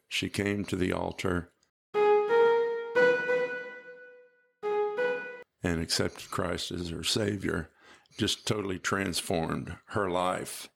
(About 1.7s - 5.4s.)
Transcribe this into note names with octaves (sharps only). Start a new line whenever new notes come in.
G#4
A#4
B4
B4
G#4
B4